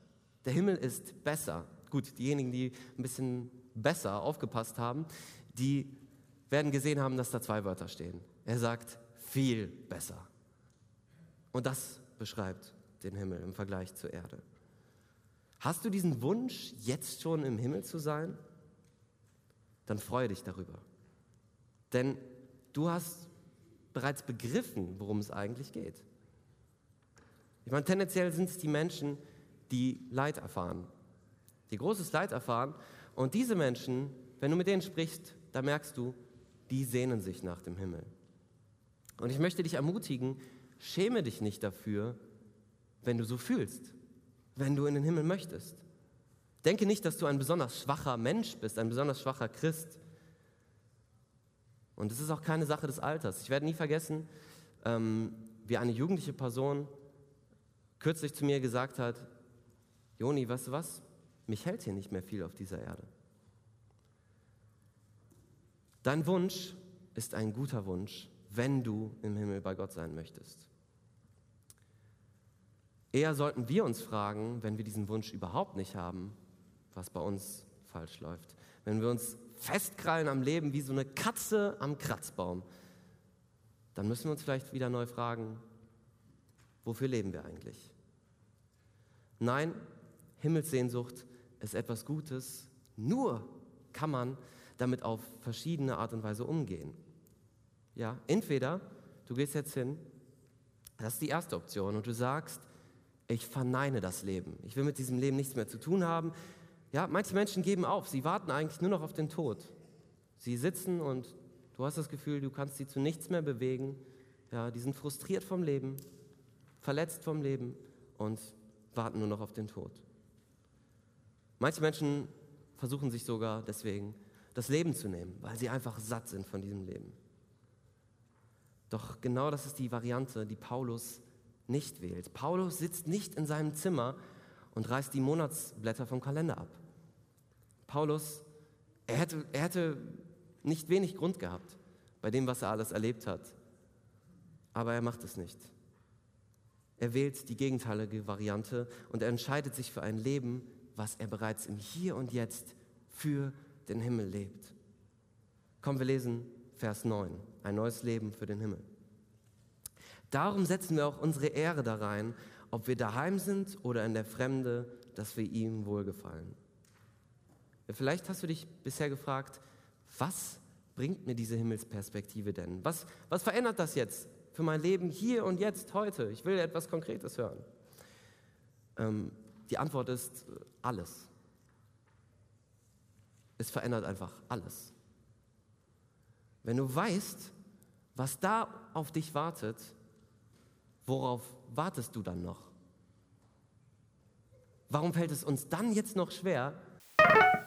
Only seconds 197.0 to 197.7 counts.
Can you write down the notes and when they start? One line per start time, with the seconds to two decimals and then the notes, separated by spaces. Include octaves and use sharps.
197.19 D#5
197.24 F5
197.30 D#5
197.35 A4
197.41 F#5